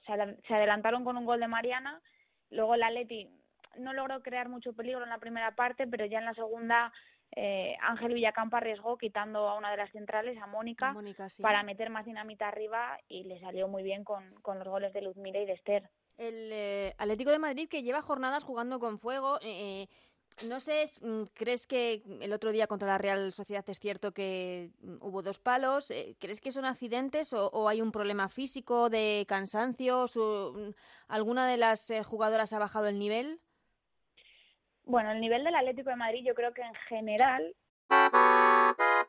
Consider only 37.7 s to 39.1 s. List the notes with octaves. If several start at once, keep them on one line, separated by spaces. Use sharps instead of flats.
C#4 F#4 A4 G5 B5 E6
B3 F#4 G4 A4 B4 C#5
F4 G#4 B4 D#5 C6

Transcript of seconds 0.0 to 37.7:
Se, adelantaron con un gol de Mariana, luego el Atleti no logró crear mucho peligro en la primera parte, pero ya en la segunda eh, Ángel Villacampa arriesgó quitando a una de las centrales, a Mónica, para meter más dinamita arriba y le salió muy bien con, con los goles de Luzmira y de Esther. El eh, Atlético de Madrid que lleva jornadas jugando con fuego, eh, no sé, mm, ¿crees que el otro día contra la Real Sociedad es cierto que mm, hubo dos palos? Eh, ¿Crees que son accidentes o, hay un problema físico de cansancio? Mm, ¿Alguna de las eh, jugadoras ha bajado el nivel? Bueno, el nivel del Atlético de Madrid yo creo que en general